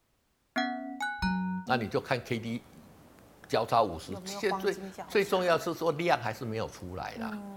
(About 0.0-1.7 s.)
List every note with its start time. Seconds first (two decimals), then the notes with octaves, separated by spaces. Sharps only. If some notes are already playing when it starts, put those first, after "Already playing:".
0.56 B3 C#4 F#5
1.01 G#5 F#6
1.22 F#2 F#3 A#5 F#6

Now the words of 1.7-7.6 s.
那你就看 K D。交叉五十，现在最最重要是说量还是没有出来啦。